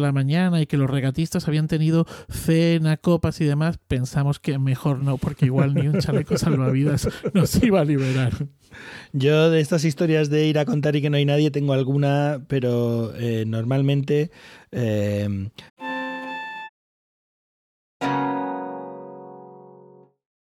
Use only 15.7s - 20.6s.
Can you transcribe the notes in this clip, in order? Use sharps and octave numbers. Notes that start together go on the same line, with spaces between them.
C4 A5
A5
C#3 F#3 G#3 A#3 B3 C#4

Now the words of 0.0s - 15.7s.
la mañana y que los regatistas habían tenido cena, copas y demás, pensamos que mejor no, porque igual ni un chaleco salvavidas nos iba a liberar. Yo de estas historias de ir a contar y que no hay nadie tengo alguna, pero eh, normalmente eh,